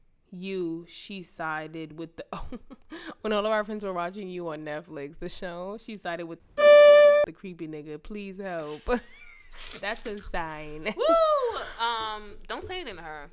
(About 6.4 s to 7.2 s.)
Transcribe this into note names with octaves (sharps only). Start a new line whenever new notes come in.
D5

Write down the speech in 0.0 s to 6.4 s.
you, she sided with the when all of our friends were watching you on Netflix, the show, she sided with